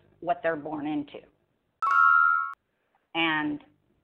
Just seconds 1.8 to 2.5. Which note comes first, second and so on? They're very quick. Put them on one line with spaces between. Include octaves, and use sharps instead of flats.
E6 C#6 F6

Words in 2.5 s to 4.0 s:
and